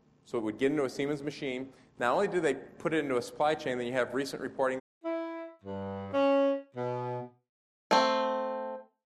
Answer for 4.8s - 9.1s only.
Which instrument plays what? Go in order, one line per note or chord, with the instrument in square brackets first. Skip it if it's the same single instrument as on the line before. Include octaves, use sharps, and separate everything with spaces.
[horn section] E4
G2
C#4
B2
[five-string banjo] A3 C4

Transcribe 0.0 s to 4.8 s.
so it would get into a Siemens machine. Not only did they put it into a supply chain, then you have recent reporting